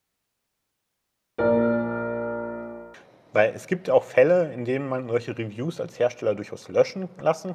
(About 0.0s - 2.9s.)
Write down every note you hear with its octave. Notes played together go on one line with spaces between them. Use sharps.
A#1 A#4 D5